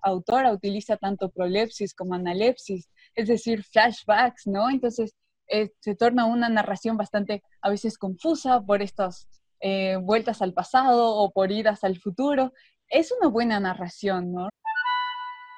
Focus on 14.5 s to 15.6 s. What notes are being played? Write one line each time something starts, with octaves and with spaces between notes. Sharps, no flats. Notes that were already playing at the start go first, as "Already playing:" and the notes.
A5
F#6
B5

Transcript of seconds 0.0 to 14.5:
autora utiliza tanto prolepsis como analepsis, es decir, flashbacks, ¿no? Entonces eh, se torna una narración bastante a veces confusa por estas eh, vueltas al pasado o por idas al futuro, es una buena narración, ¿no?